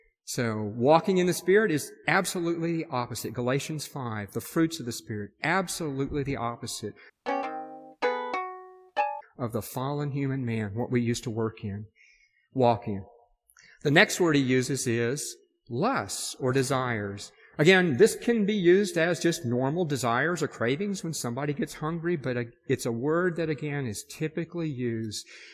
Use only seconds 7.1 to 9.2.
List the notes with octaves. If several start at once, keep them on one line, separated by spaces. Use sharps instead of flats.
B3 C#4 G4
D#3 C4
B3 G#4 A4 B4
F#4
D5 G#5 A5